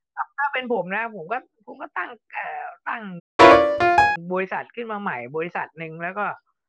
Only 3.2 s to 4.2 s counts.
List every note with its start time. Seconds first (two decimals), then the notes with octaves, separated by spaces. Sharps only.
3.39 C#4 E4 F4 A#4 B4 C#5
3.51 D5
3.80 F4
3.98 G#5